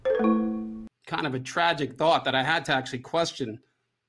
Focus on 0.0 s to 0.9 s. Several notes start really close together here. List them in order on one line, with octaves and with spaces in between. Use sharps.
C5 A4 B4 A3 E4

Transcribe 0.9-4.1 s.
kind of a tragic thought that I had to actually question.